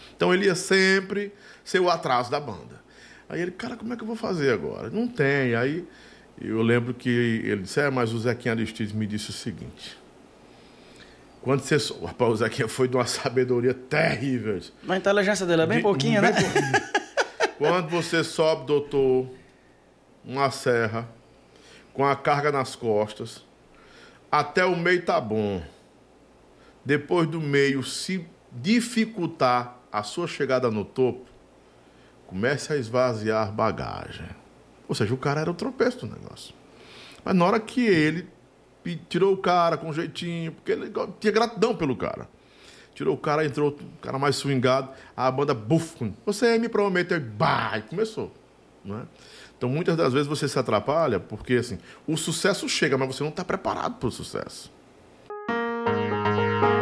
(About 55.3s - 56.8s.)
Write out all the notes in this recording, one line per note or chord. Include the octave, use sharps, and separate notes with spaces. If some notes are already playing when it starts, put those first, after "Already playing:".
Already playing: G#4
A#3
G#2 A#4
G#4
G#2
A#4
A#3 G#4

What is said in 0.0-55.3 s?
Então ele ia sempre ser o atraso da banda. Aí ele, cara, como é que eu vou fazer agora? Não tem. Aí eu lembro que ele disse, é, mas o Zequinha Aristides me disse o seguinte. Quando você. Rapaz, o Zequinha foi de uma sabedoria terrível. Disse, A inteligência dele é bem de- pouquinha, bem né? pouquinho. Quando você sobe, doutor, uma serra, com a carga nas costas, até o meio tá bom. Depois do meio, se dificultar a sua chegada no topo, comece a esvaziar bagagem. Ou seja, o cara era o tropeço do negócio. Mas na hora que ele tirou o cara com jeitinho, porque ele tinha gratidão pelo cara. Tirou o cara, entrou outro cara mais swingado, a banda, buf, você me prometeu, bah, e começou. Não é? Então muitas das vezes você se atrapalha porque assim, o sucesso chega, mas você não está preparado para o sucesso.